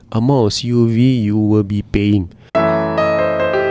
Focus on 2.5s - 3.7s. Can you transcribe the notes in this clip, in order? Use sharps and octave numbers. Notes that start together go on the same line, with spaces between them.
F#2 E3 A3 E5
D#5
C5
C5
G4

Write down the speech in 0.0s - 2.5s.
amount of CUV you will be paying.